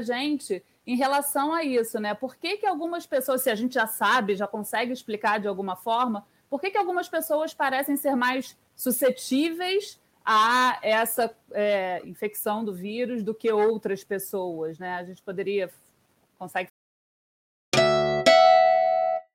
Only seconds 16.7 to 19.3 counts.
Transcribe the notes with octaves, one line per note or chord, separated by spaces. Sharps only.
D2 E5
E5 F#5